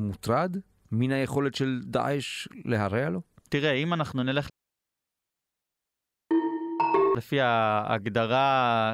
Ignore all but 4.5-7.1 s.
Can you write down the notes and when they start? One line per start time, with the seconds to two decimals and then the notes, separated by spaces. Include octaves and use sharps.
6.31 E4
6.80 A#5
6.94 G4